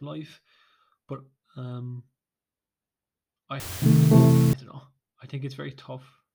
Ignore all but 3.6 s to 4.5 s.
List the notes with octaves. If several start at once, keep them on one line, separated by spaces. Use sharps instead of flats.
C3 D#3 A3
C3 E3 A3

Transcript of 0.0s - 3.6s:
life. But um, I